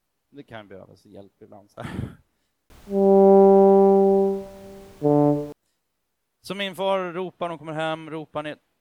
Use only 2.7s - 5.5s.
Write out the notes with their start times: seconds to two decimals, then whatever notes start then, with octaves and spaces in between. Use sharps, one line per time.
2.90 G3
5.04 D3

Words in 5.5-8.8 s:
så min far ropar, de kommer hem, ropar ner.